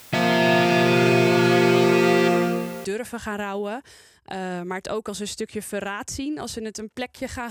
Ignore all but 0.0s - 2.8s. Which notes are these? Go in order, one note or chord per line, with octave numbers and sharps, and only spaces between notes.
F3 A#3 G4 E5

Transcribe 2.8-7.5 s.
durven gaan rouwen, eh, maar het ook als een stukje verraad zien als ze het een plekje gaan